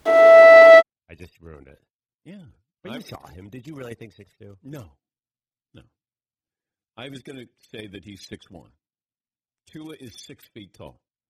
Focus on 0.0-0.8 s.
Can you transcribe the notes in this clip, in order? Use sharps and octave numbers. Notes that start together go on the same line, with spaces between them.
E5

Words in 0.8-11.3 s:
I just ruined it. Yeah, But you I- saw him. Did you really think six two? No, no. I was going to say that he's six one. Tua is six feet tall.